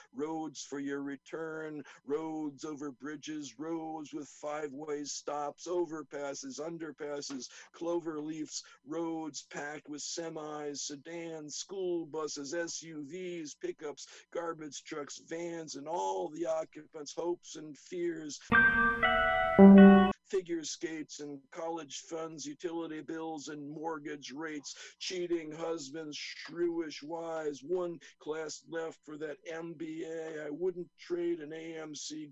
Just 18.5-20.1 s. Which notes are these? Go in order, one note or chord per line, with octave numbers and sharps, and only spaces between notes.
A#3 D6 G6
E5 F#5
G3
F#4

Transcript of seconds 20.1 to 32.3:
figure skates and college funds, utility bills and mortgage rates, cheating husbands, shrewish wives, one class left for that MBA. I wouldn't trade an AMC